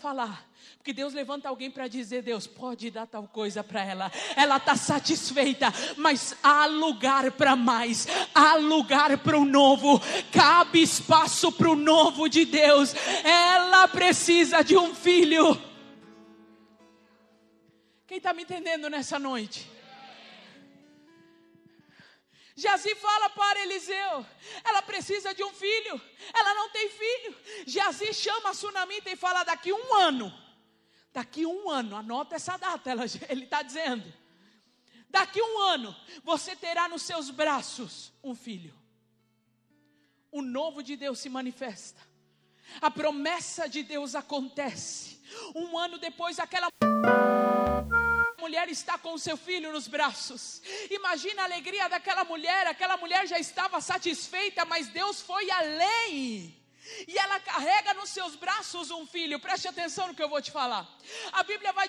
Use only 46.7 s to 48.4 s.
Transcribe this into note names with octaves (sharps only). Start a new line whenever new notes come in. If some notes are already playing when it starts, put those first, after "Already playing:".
A3 D5
G3 B3 B4 F5
D2
A#4 F6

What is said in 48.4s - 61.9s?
mulher está com seu filho nos braços. Imagina a alegria daquela mulher. Aquela mulher já estava satisfeita, mas Deus foi além. E ela carrega nos seus braços um filho. Preste atenção no que eu vou te falar. A Bíblia vai